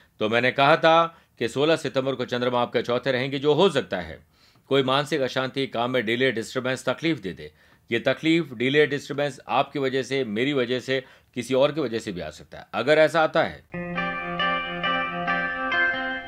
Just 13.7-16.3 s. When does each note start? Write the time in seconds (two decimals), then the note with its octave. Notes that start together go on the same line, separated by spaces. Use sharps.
13.74 F3
13.96 C4 G4 D5
14.17 F3
14.39 C4 G4 D5
14.61 F3
14.84 C4 G4 D5
15.05 F3
15.27 C4 G4 D5
15.50 C4
15.72 F4 C5
15.94 C4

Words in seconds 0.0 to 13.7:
तो मैंने कहा था कि 16 सितंबर को चंद्रमा आपके चौथे रहेंगे, जो हो सकता है। कोई मानसिक अशांति, काम में डिले डिस्टर्बेंस तकलीफ़ दे दे। ये तकलीफ़, डिले डिस्टर्बेंस आपकी वजह से, मेरी वजह से, किसी और की वजह से भी आ सकता है। अगर ऐसा आता है,